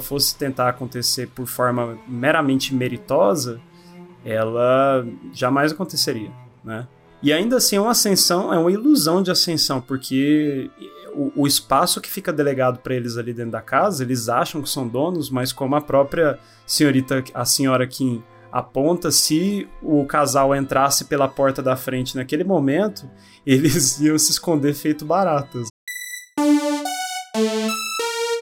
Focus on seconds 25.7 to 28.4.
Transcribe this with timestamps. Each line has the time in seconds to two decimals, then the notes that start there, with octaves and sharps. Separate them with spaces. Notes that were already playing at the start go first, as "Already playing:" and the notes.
25.88 B6
26.38 D4
26.85 F#5
27.34 A3
27.68 E6
27.99 A#4